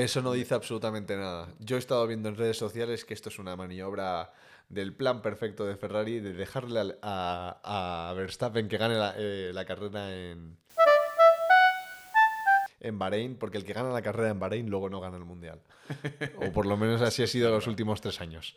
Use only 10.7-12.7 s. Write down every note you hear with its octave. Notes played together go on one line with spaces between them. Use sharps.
E5
D5
E5
F#5
A5
G5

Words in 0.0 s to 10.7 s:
Eso no dice absolutamente nada. Yo he estado viendo en redes sociales que esto es una maniobra del plan perfecto de Ferrari de dejarle a, Verstappen que gane la, eh, carrera en,